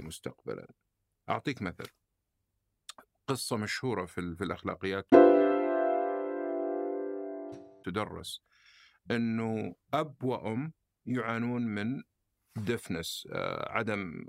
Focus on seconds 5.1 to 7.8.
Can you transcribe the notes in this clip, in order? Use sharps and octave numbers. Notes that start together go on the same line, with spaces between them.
D4 F4 G4 B4 C5 E5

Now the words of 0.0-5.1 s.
مستقبلا. أعطيك مثل قصة مشهورة في في الأخلاقيات